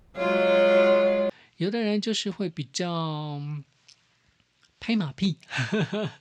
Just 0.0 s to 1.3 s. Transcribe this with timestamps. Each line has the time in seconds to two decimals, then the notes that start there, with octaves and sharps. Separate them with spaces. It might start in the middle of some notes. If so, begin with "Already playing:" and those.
0.17 F#3 G#3 F4 C#5